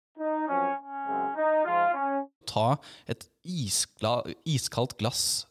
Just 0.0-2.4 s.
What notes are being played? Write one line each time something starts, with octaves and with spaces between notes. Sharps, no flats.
D#4
F#2 F3 C4 C#4
C#4
F#2 C#3 G#3 C4
D#4
G#2 F3 G#3 F4
C#4